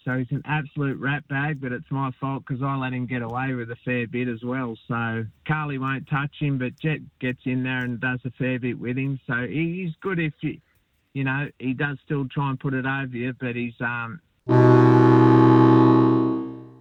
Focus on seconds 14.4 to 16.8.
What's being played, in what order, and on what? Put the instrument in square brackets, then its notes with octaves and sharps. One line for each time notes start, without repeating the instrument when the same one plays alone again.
[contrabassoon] C2 [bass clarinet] B2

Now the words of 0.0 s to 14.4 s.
So he's an absolute rat bag, but it's my fault because I let him get away with a fair bit as well. So Carly won't touch him, but Jet gets in there and does a fair bit with him. So he's good if you, you know, he does still try and put it over you, but he's um